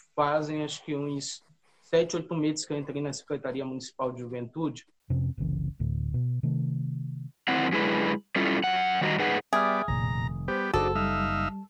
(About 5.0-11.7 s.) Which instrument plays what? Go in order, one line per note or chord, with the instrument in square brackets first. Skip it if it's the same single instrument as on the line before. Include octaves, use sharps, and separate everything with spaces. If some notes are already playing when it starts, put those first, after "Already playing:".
[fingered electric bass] F2 C3 C4 C#4
F#1 C2 C#3 E3
D1 D2 A2
B2
C3 D#3 A3
[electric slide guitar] F#2 D#3 C4 E4 F#5
F#2 D3 G#3 E4 B4
G3 C#4 E4 F4 A4
F#2 F#5
D#3 G3 F#4 D5 D#5 A#5
G#2 D#4 G#4 B4 F#5
[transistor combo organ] G3 B3 D5 [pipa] G#4 [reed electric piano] E5 G5 F6
[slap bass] F1 D#3 [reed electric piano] C2 A#2 [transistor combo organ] A#5
[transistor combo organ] G3 B3 G4 [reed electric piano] C5
[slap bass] F#1 [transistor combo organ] D4 D#4 [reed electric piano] F#4 G#4 C5 [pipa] A4
[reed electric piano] G3 [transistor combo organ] D#4 E5 F5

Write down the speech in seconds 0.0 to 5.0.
fazem acho que uns sete, oito meses que eu entrei na Secretaria Municipal de Juventude,